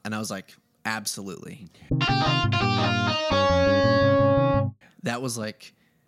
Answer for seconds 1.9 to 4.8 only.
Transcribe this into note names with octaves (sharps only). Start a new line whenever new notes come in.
C3 D#3
F4
A#2 C#3 G4
D#4
C3 D#3 F4
G#2 C3
F4
G2 A#2 G4
D#4
F4
D#4
G2 C#4
F2
G2
G2 A#2
G#2 C3
G#2 C3
C3 D#3
G#2 C3